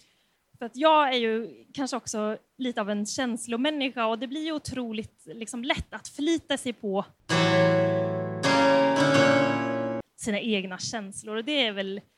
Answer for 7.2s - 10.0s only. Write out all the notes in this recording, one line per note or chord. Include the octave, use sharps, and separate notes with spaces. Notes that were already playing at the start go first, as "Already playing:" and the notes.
A2 E3 F#3 G4 C5 E5
C#3 G3 A#3 C#4 A#4 C6
D3 C#4 E4
A#2 C#4 C#5